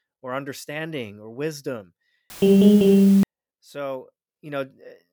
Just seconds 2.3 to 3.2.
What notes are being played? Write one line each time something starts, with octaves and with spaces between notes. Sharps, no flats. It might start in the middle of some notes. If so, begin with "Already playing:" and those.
G3
G#3
G3